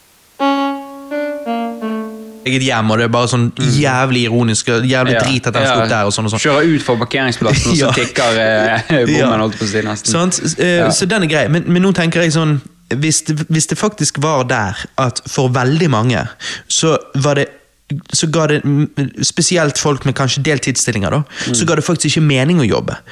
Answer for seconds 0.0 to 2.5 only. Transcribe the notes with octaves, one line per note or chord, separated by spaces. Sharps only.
C#4
D4
A#3
A3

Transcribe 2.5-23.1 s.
eget hjem, og det er bare sånn jævlig ironisk jævlig drit at den Ja. opp der og sånn og sånn. Kjører ut fra parkeringsplassen, og så tikker eh, bommen, holdt på å si, nesten. Eh. Så den er grei, men, men nå tenker jeg sånn hvis det, hvis det faktisk var der at for veldig mange så var det så ga det, mm, spesielt folk med kanskje deltidsstillinger, da, Mm. så ga det faktisk ikke mening å jobbe.